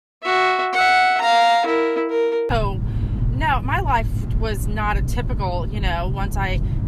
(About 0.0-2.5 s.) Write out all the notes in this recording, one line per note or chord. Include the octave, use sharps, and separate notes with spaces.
F#4 E5
E5 F#5
F5 A#5
E4 A#4
A#4